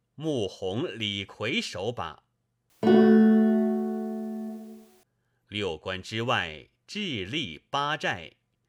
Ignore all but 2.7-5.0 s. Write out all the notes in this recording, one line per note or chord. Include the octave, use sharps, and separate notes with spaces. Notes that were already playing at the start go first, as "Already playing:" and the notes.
A3 F#4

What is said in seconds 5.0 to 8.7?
六关之外，智利八寨，